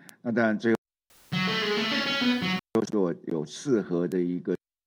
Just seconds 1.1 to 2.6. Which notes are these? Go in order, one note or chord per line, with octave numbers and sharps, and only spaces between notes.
F#3
A3
G#3
A3
C#4
C#4
B3
F#3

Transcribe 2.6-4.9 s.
如果有适合的一个